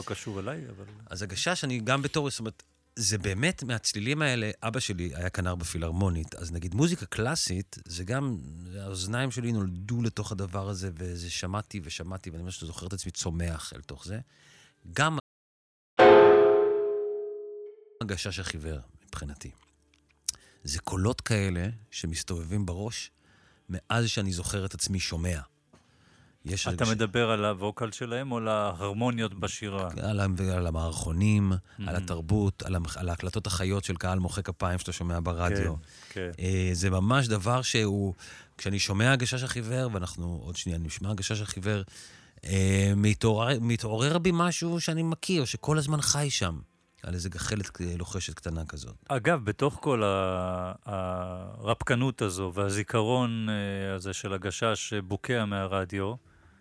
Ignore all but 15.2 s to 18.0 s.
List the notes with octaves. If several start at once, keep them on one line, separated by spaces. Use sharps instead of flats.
F4 G#4 A4 C5 E5 F#5